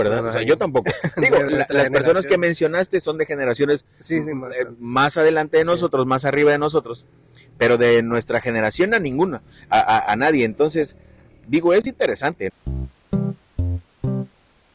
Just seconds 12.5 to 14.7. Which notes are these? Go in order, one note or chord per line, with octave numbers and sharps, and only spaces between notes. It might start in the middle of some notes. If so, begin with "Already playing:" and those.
C2
C3 E3 G3
F2
C3 G3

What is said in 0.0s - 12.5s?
¿verdad? O sea, yo tampoco. Digo, la- las personas que mencionaste son de generaciones Sí, sí, más. eh, más adelante de nosotros, más arriba de nosotros, pero de nuestra generación a ninguna, a, a- a nadie. Entonces, digo, es interesante,